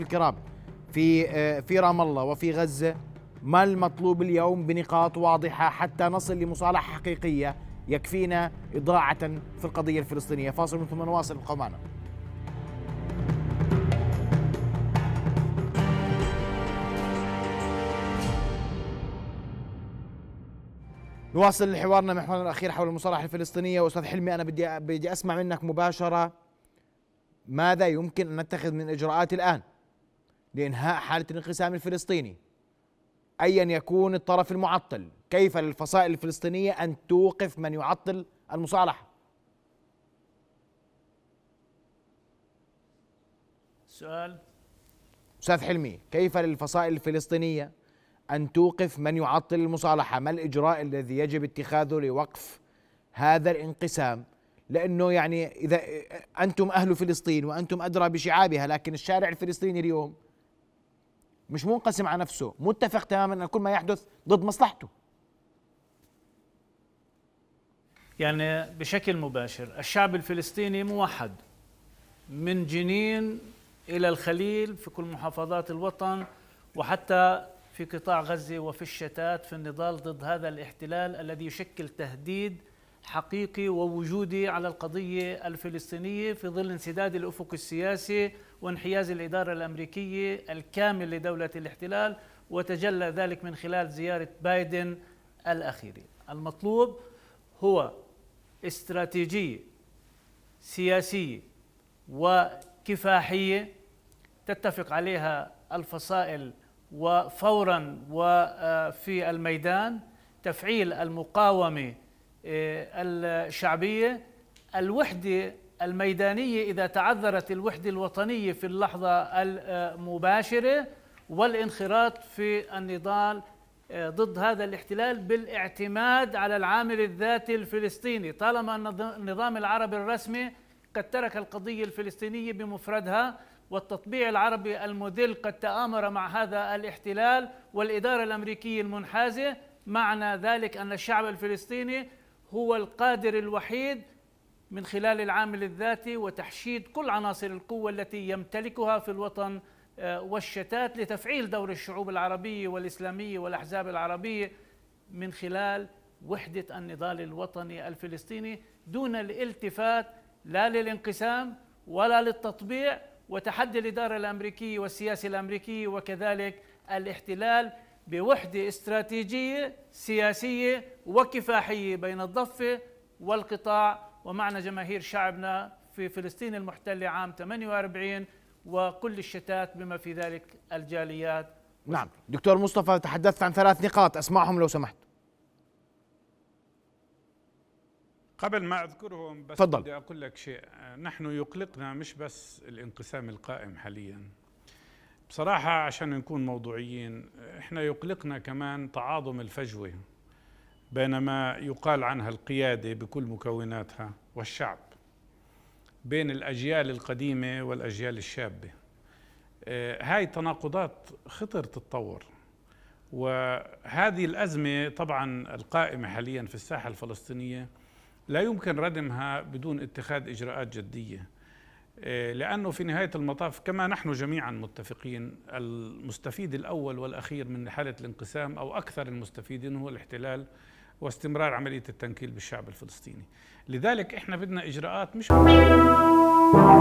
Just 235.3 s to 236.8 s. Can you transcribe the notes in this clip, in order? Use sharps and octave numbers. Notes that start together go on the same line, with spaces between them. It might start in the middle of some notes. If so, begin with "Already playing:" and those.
Already playing: E2 C3 E3
E4
F2 C3 D#3 G3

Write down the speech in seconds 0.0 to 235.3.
الكرام. في آه، في رام الله وفي غزة ما المطلوب اليوم بنقاط واضحة حتى نصل لمصالحة حقيقية يكفينا إضاعة في القضية الفلسطينية. فاصل ثم نواصل ابقوا نواصل حوارنا محورنا الأخير حول المصالحه الفلسطينية. واستاذ حلمي أنا بدي بدي أسمع منك مباشرة ماذا يمكن أن نتخذ من إجراءات الآن لإنهاء حالة الانقسام الفلسطيني؟ ايا يكون الطرف المعطل كيف للفصائل الفلسطينية أن توقف من يعطل المصالحه سؤال. أستاذ حلمي كيف للفصائل الفلسطينية أن توقف من يعطل المصالحة. ما الإجراء الذي يجب اتخاذه لوقف هذا الانقسام؟ لأنه يعني إذا أنتم أهل فلسطين وأنتم أدرى بشعابها لكن الشارع الفلسطيني اليوم مش منقسم على نفسه متفق تماما ان كل ما يحدث ضد مصلحته. يعني بشكل مباشر الشعب الفلسطيني موحد من جنين إلى الخليل في كل محافظات الوطن وحتى في قطاع غزة وفي الشتات في النضال ضد هذا الاحتلال الذي يشكل تهديد حقيقي ووجودي على القضية الفلسطينية في ظل انسداد الأفق السياسي وانحياز الإدارة الأمريكية الكامل لدولة الاحتلال وتجلى ذلك من خلال زيارة بايدن الأخيرة. المطلوب هو استراتيجية سياسية وكفاحية تتفق عليها الفصائل وفورا وفي الميدان تفعيل المقاومة آه، الشعبية. الوحدة الميدانية إذا تعذرت الوحدة الوطنية في اللحظة المباشرة والانخراط في النضال آه، ضد هذا الاحتلال بالاعتماد على العامل الذاتي الفلسطيني. طالما النظام العربي الرسمي قد ترك القضية الفلسطينية بمفردها والتطبيع العربي المذل قد تآمر مع هذا الاحتلال والإدارة الأمريكية المنحازة. معنى ذلك أن الشعب الفلسطيني هو القادر الوحيد من خلال العامل الذاتي وتحشيد كل عناصر القوة التي يمتلكها في الوطن آه، والشتات لتفعيل دور الشعوب العربية والإسلامية والأحزاب العربية من خلال وحدة النضال الوطني الفلسطيني دون الالتفات لا للانقسام ولا للتطبيع. وتحدي الإدارة الأمريكية والسياسة الأمريكية وكذلك الاحتلال بوحدة استراتيجية سياسية وكفاحية بين الضفة والقطاع. ومعنا جماهير شعبنا في فلسطين المحتلة عام 48 وكل الشتات بما في ذلك الجاليات. نعم. دكتور مصطفى تحدثت عن ثلاث نقاط أسمعهم لو سمحت. قبل ما أذكرهم بس تفضل. بدي أقول لك شيء. نحن يقلقنا مش بس الانقسام القائم حاليا. بصراحة عشان نكون موضوعيين إحنا يقلقنا كمان تعاظم الفجوة بين ما يقال عنها القيادة بكل مكوناتها والشعب بين الأجيال القديمة والأجيال الشابة. آه، هاي تناقضات خطر تتطور. وهذه الأزمة طبعا القائمة حاليا في الساحة الفلسطينية لا يمكن ردمها بدون اتخاذ إجراءات جدية. آه، لأنه في نهاية المطاف كما نحن جميعا متفقين المستفيد الأول والأخير من حالة الانقسام أو أكثر المستفيدين هو الاحتلال واستمرار عملية التنكيل بالشعب الفلسطيني. لذلك إحنا بدنا إجراءات مش